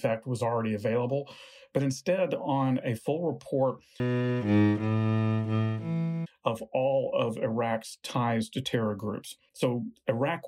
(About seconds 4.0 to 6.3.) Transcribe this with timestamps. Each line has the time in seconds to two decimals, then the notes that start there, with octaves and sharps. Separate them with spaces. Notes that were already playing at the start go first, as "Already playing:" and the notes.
Already playing: B2
4.46 G#2
4.80 A2
5.49 A2
5.83 E3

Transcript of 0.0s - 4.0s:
fact, was already available, but instead on a full report